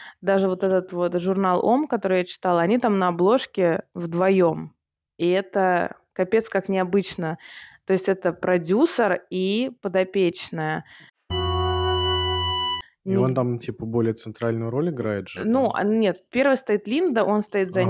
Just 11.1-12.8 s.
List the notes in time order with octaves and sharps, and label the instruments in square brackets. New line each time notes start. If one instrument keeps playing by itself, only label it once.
[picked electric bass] F2 [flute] F#4 [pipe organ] B5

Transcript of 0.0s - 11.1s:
Даже вот этот вот журнал ОМ, который я читала, они там на обложке вдвоем. И это капец как необычно. То есть это продюсер и подопечная.